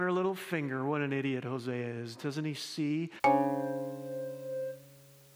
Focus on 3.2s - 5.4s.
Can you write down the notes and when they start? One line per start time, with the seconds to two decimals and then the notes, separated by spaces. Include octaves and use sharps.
3.24 C#3 C#4 D4 C5 G#5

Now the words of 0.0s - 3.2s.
her little finger. What an idiot Hosea is. Doesn't he see